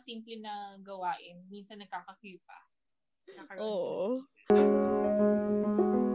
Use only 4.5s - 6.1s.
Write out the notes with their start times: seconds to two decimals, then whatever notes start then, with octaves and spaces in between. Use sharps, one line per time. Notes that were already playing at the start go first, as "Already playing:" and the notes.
Already playing: G#3 F#4
4.59 C#4
4.74 C#4
4.88 G#3
5.04 D#5
5.19 G#3
5.33 G#3
5.48 G#3
5.63 G#3
5.78 F#4
5.93 B3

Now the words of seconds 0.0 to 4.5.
simple na gawain, minsan nagkaka-queue pa. Oo.